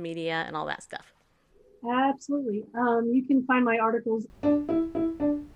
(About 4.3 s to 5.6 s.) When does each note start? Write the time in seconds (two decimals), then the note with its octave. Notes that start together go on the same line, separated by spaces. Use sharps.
4.43 D4
4.69 E4
4.95 E4
5.20 D4